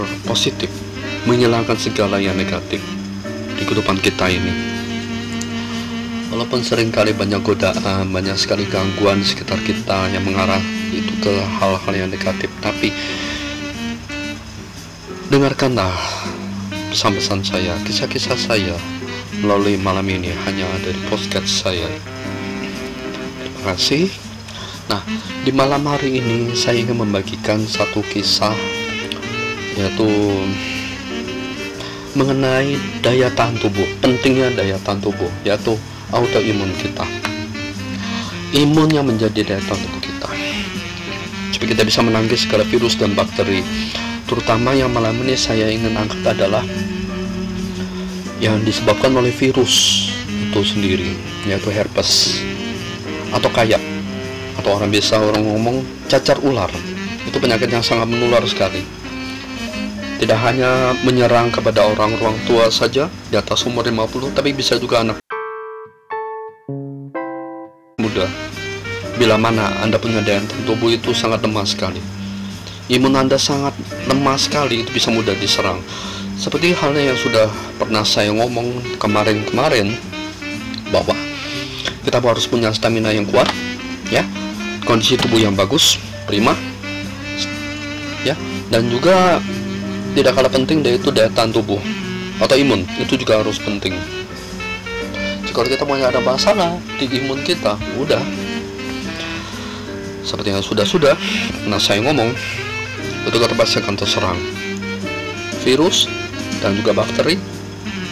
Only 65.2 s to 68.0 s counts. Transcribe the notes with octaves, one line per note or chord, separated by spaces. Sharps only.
A4 B5 C#6 D6 E6 G6
A4 A5 C#6
C#3
E4 C5 G5 B5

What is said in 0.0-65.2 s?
positif. Menghilangkan segala yang negatif di kehidupan kita ini Walaupun sering kali banyak godaan, banyak sekali gangguan di sekitar kita yang mengarah itu ke hal-hal yang negatif, tapi dengarkanlah pesan-pesan saya, kisah-kisah saya melalui malam ini hanya dari podcast saya. Terima kasih. Nah, di malam hari ini saya ingin membagikan satu kisah yaitu mengenai daya tahan tubuh, pentingnya daya tahan tubuh, yaitu autoimun kita. Imunnya menjadi daya tahan tubuh kita. Supaya kita bisa menangkis segala virus dan bakteri terutama yang malam ini saya ingin angkat adalah yang disebabkan oleh virus itu sendiri yaitu herpes atau kayak atau orang biasa orang ngomong cacar ular. Itu penyakit yang sangat menular sekali. Tidak hanya menyerang kepada orang-orang tua saja di atas umur 50 tapi bisa juga anak